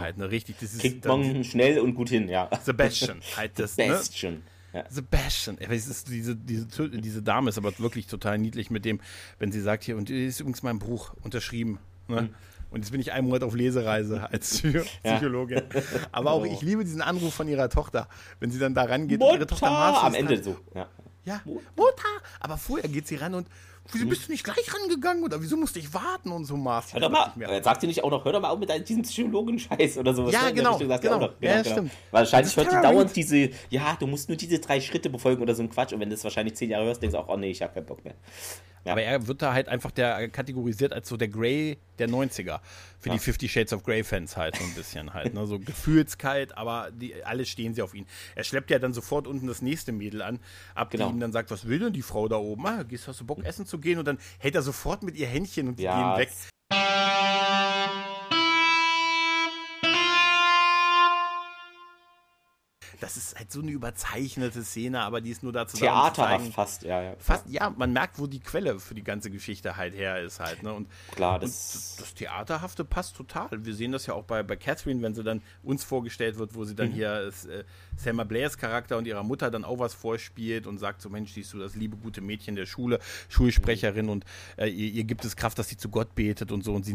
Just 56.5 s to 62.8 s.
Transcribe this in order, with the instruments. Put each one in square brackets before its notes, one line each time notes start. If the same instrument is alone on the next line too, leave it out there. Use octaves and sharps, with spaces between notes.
[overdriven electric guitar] G3
E4
E4
F4